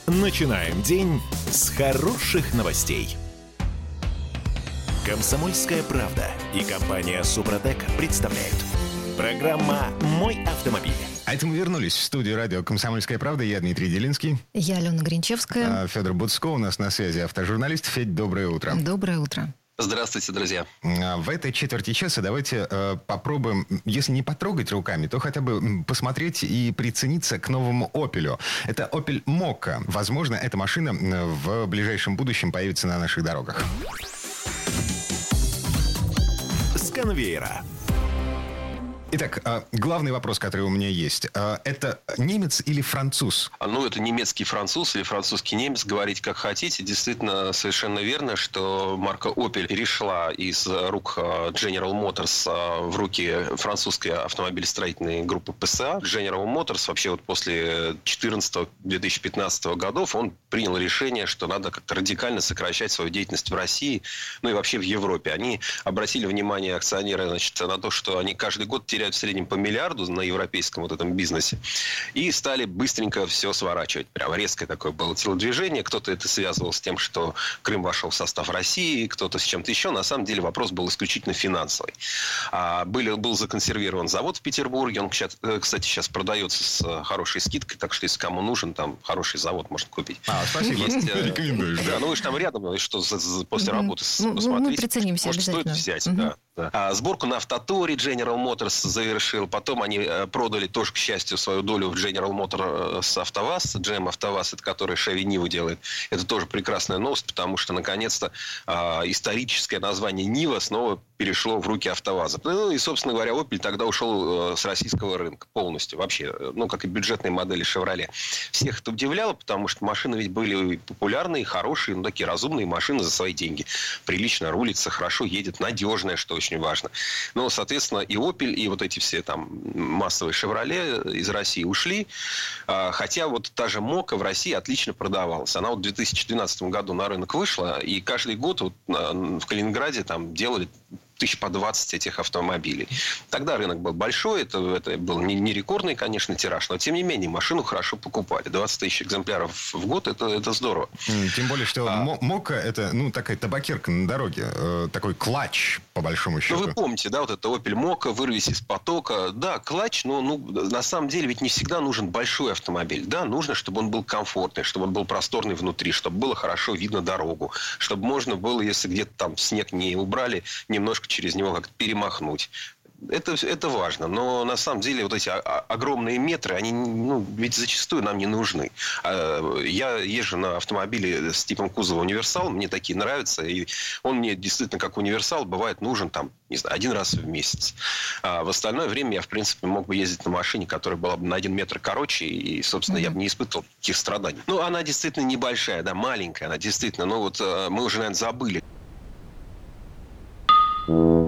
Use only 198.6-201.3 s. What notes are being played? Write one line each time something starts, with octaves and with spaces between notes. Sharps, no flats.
D#6
E2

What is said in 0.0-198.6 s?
Начинаем день с хороших новостей. Комсомольская правда и компания Супротек представляют. Программа «Мой автомобиль». А это мы вернулись в студию радио «Комсомольская правда». Я Дмитрий Делинский. Я Алена Гринчевская. А, Федор Буцко у нас на связи, автожурналист. Федь, доброе утро. Доброе утро. Здравствуйте, друзья. А, В этой четверти часа давайте э, попробуем, если не потрогать руками, то хотя бы посмотреть и прицениться к новому «Опелю». Это «Опель Мокка». Возможно, эта машина в ближайшем будущем появится на наших дорогах. С конвейера. Итак, э, главный вопрос, который у меня есть. Э, Это немец или француз? Ну, это немецкий француз или французский немец, говорить как хотите. Действительно, совершенно верно, что марка Opel перешла из рук General Motors в руки французской автомобилестроительной группы PSA. General Motors вообще вот после 2014-2015 годов он принял решение, что надо как-то радикально сокращать свою деятельность в России, ну и вообще в Европе. Они обратили внимание акционеры значит, на то, что они каждый год теряют в среднем по миллиарду на европейском вот этом бизнесе. И стали быстренько все сворачивать. Прям резкое такое было телодвижение. Кто-то это связывал с тем, что Крым вошел в состав России, кто-то с чем-то еще. На самом деле вопрос был исключительно финансовый. А, были, был законсервирован завод в Петербурге. Он, э, кстати, сейчас продается с хорошей скидкой. Так что, если кому нужен, там хороший завод можно купить. А, спасибо. Есть, э, Рекомендуешь, да. Да, ну вы же там рядом, и что за- за- после работы Ну, мы посмотрите. приценимся Может, стоит обязательно. взять, Мгм. да. да. А, сборку на Автоторе General Motors завершил. Потом они э, продали тоже, к счастью, свою долю в General Motors с АвтоВАЗ. GM АвтоВАЗ, это который Chevy Ниву делает. Это тоже прекрасная новость, потому что, наконец-то, а, историческое название Нива снова перешло в руки АвтоВАЗа. Ну и, собственно говоря, Opel тогда ушел э, с российского рынка полностью. Вообще, э, ну, как и бюджетные модели Chevrolet. Всех это удивляло, потому что машины ведь были популярные, хорошие, ну, такие разумные машины за свои деньги. Прилично рулится, хорошо едет, надежная, что очень важно. Ну, соответственно, и Opel, и вот эти все там массовые Chevrolet из России ушли. А, Хотя вот та же Мока в России отлично продавалась. Она вот в 2012 году на рынок вышла, и каждый год вот в Калининграде там делали тысяч по 20 этих автомобилей. Тогда рынок был большой, это, это был не, не рекордный, конечно, тираж, но тем не менее машину хорошо покупали. 20 тысяч экземпляров в год, это, это здорово. Тем более, что А. мо- Мокка это, ну, такая табакерка на дороге. э, Такой клатч, по большому Ну, счету. вы помните, да, вот это Opel Mokka, вырвись из потока. Да, клатч, но ну, на самом деле ведь не всегда нужен большой автомобиль. Да, нужно, чтобы он был комфортный, чтобы он был просторный внутри, чтобы было хорошо видно дорогу, чтобы можно было, если где-то там снег не убрали, немножко через него как-то перемахнуть. Это, это важно, но на самом деле вот эти огромные метры, они ну, ведь зачастую нам не нужны. А, Я езжу на автомобиле с типом кузова универсал, мне такие нравятся, и он мне действительно как универсал бывает нужен там, не знаю, один раз в месяц. А в остальное время я, в принципе, мог бы ездить на машине, которая была бы на один метр короче, и, собственно, я бы не испытывал таких страданий. Ну, она действительно небольшая, да, маленькая, она действительно, ну вот э, мы уже, наверное, забыли,